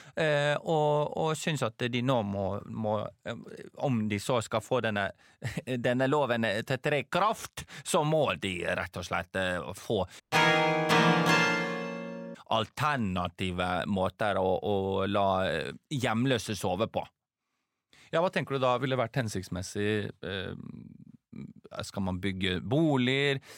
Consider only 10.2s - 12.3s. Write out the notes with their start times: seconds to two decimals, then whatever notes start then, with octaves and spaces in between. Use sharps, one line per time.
10.32 D#3 E3 B3 D#4 G#4 A#4
10.89 B2 D3 E3 F3 A#3 B3
11.26 A#3 C#4 F4 A5